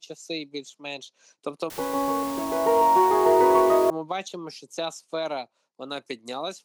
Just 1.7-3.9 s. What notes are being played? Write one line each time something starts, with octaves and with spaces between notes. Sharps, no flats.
C#4 B4
C#4
A#3 C#5
A#3
E4 C#5
C#4 B4
A#3 A#4
A#3
C#4 F#4
E4 G#4
E4 A#4
C#4 B4
A#3 C#5
E4 D#5